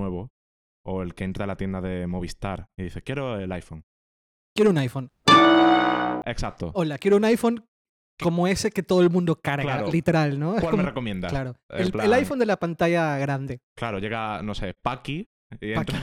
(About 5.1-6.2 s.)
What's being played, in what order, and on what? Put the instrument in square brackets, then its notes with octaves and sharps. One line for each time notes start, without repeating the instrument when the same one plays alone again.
[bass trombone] B1 [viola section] E4 F#5 [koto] D5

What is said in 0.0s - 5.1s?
nuevo, o el que entra a la tienda de Movistar y dice, quiero el iPhone. Quiero un iPhone.